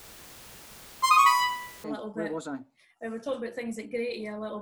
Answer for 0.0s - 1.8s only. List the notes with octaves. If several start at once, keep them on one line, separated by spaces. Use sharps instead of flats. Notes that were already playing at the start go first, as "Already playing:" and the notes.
C6
D#6
C#6
B5